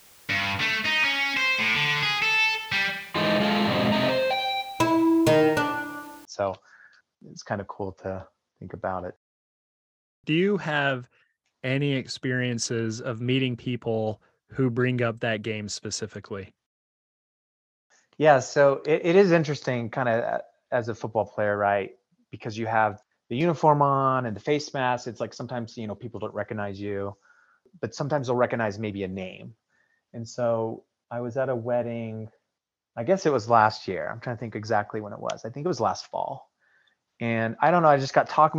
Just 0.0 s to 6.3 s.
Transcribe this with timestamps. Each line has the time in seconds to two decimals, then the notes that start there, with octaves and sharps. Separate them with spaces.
0.29 G2
0.60 A3
0.85 D#4
1.04 C#4
1.37 C5
1.59 A2
1.74 D3
2.02 G#4
2.23 A4
2.72 G3
3.16 E3 F3 G#3 A3 D#4
3.40 G#3 F4 A4
3.66 F2 G#2 B2 D3
3.92 C3 A3 D#4 A#5
4.09 C5
4.31 G5
4.80 E4
5.27 D#3
5.57 D4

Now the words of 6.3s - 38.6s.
So it's kind of cool to think about it. Do you have any experiences of meeting people who bring up that game specifically? Yeah. So it, it is interesting kind of uh, as a football player, right? Because you have the uniform on and the face mask. It's like sometimes, you know, people don't recognize you, but sometimes they'll recognize maybe a name. And so I was at a wedding. I guess it was last year. I'm trying to think exactly when it was. I think it was last fall. And I don't know. I just got talking